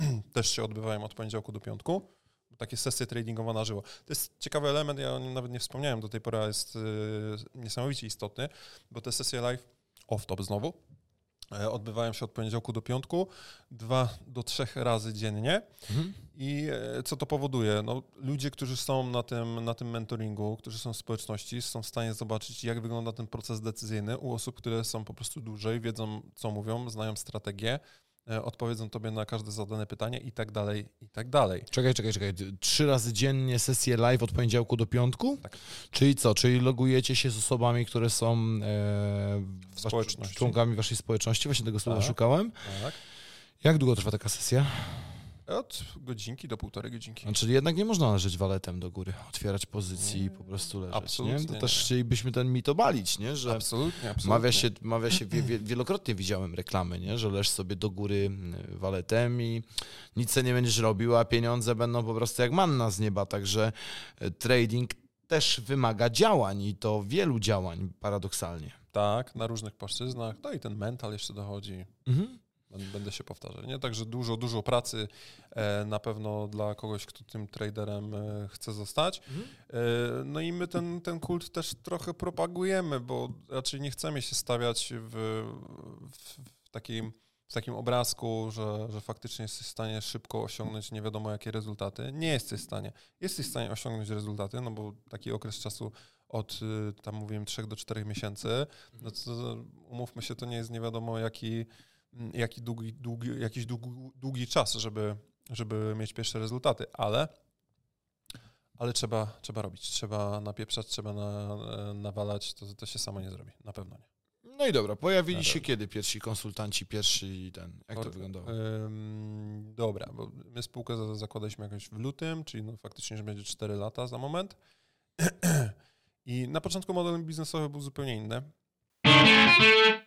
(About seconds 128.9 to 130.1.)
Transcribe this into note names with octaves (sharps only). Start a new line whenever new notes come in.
D#3 D4
A3 C#4
F4
A3